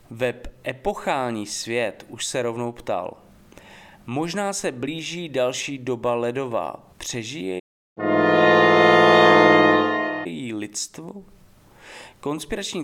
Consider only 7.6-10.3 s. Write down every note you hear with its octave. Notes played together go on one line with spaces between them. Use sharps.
G#2 E3 A3 F4 D#5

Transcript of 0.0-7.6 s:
Web Epochální svět už se rovnou ptal. Možná se blíží další doba ledová. Přežije